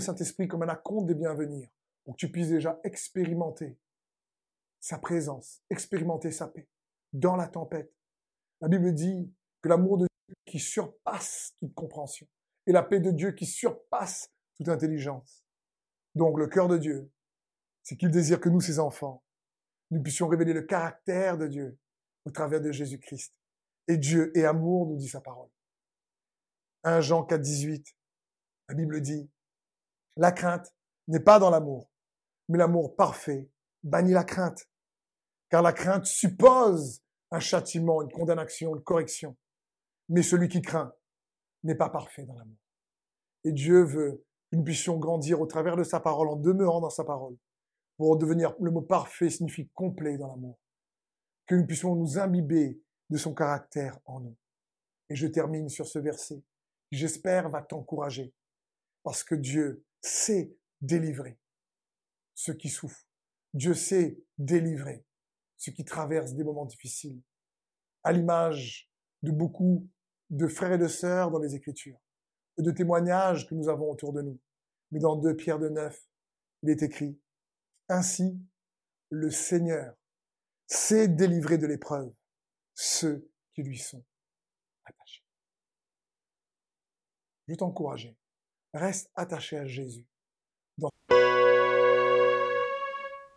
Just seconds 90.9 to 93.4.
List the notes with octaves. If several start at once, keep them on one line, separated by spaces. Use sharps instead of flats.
B2 B4 C#5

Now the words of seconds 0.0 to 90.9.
Saint-Esprit comme un acompte des bienvenir pour que tu puisses déjà expérimenter sa présence, expérimenter sa paix dans la tempête. La Bible dit que l'amour de Dieu qui surpasse toute compréhension et la paix de Dieu qui surpasse toute intelligence. Donc le cœur de Dieu, c'est qu'il désire que nous, ses enfants, nous puissions révéler le caractère de Dieu au travers de Jésus-Christ. Et Dieu est amour, nous dit sa parole. 1 Jean 4, 18, la Bible dit, la crainte n'est pas dans l'amour, mais l'amour parfait bannit la crainte. Car la crainte suppose un châtiment, une condamnation, une correction. Mais celui qui craint n'est pas parfait dans l'amour. Et Dieu veut que nous puissions grandir au travers de sa parole, en demeurant dans sa parole, pour devenir, le mot parfait signifie complet dans l'amour. Que nous puissions nous imbiber de son caractère en nous. Et je termine sur ce verset, qui j'espère va t'encourager, parce que Dieu sait délivrer ceux qui souffrent. Dieu sait délivrer ceux qui traversent des moments difficiles, à l'image de beaucoup de frères et de sœurs dans les Écritures, de témoignages que nous avons autour de nous. Mais dans 2 Pierre de 9, il est écrit, Ainsi, le Seigneur sait délivrer de l'épreuve ceux qui lui sont attachés. Je t'encourager. Reste attaché à Jésus. Dans